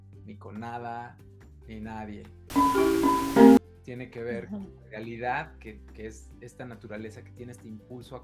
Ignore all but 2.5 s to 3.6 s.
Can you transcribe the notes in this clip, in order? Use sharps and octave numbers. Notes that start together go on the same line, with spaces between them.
C#4
E4 G4
C#4
A3 B3 C4 G4 A#4 F5